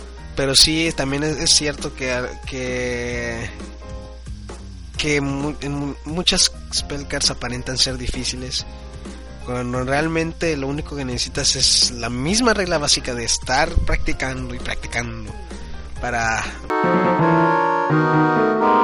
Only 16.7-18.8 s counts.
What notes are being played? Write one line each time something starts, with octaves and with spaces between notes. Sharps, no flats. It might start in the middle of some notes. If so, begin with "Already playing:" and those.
Already playing: D#4 F#4 A4
F3
F#3
F3
E3 D4 F4 A#4 C#5
D#3 B3 D#4 F#4 A#4
D#3
A3
G#3 B3 D#4 G4 A#4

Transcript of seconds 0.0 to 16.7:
Pero sí, también es, cierto que, que que en muchas spellcards aparentan ser difíciles cuando realmente lo único que necesitas es la misma regla básica de estar practicando y practicando para